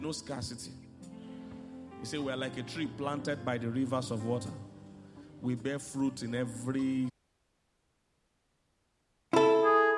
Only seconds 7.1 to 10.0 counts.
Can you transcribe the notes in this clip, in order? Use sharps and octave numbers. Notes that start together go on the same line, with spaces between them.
E4 A4
G#4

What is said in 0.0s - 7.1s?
no scarcity. You say we are like a tree planted by the rivers of water. We bear fruit in every